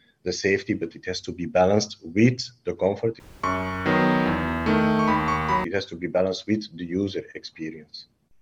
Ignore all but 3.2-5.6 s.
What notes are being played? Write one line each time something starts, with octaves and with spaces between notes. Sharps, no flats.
F#2 C#6
D#3 F#3 B3
E2
D#3 A3
C#6
D#2 B5
C#6
F#3 B5